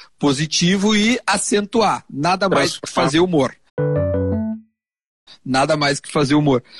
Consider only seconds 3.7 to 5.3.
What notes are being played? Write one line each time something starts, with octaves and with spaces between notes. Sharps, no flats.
D3 B4
F#2 D5
F#2 B4
A3